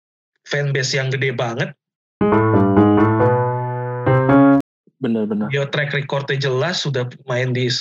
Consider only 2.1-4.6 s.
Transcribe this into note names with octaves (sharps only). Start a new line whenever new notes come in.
G#3
A2 A3
G2 G3
G#2 G#3
A2 A3
B2 B3
C3 C4
C#3 C#4